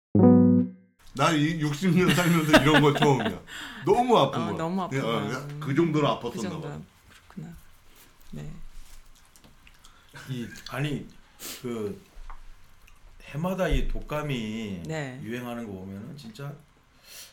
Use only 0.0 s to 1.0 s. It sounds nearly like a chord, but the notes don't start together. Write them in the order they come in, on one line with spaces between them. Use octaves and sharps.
G#2 F#3 B3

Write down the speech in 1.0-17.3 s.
나이 60년 살면서 이런 거 처음이야. 너무 아픈 어, 거야. 너무 아픈 야, 거야. 야, 그 정도로 그 아팠었나 정도 봐. 그렇구나. 네. 이 아니 그 해마다 이 독감이 네. 유행하는 거 보면은 진짜